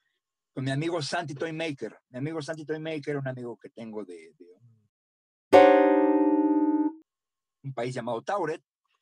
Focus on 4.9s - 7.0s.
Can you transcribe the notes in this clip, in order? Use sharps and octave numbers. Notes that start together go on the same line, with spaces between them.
D4 D#4 G4 C5 C#5 F#5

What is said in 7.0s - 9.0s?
un país llamado Tauret,